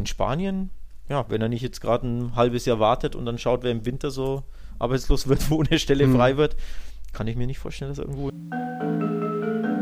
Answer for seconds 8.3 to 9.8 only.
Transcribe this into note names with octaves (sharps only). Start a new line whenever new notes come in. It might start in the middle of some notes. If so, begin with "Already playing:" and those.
Already playing: E3 D4
B3 B4
E3 G#3 A3 B3 D4 A4
G#3 G#4
G#3 G#4
A3 A4
F#3 B3 D4 B4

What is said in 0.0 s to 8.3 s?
in Spanien ja, wenn er nicht jetzt gerade ein halbes Jahr wartet und dann schaut, wer im Winter so arbeitslos wird, wo eine Stelle mhm. frei wird, kann ich mir nicht vorstellen, dass er irgendwo